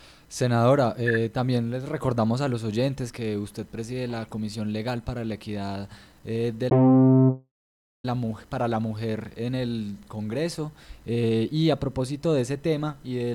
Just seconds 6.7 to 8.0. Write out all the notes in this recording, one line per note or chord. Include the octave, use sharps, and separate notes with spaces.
C3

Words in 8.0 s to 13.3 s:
la para la Mujer en el Congreso. Eh, y a propósito de ese tema y de